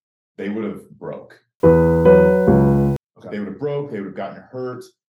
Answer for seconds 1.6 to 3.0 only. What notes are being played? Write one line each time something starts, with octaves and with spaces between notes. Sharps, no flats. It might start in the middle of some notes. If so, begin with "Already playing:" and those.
E2 B4
F#3 B4
C#2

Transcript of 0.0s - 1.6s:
they would have broke.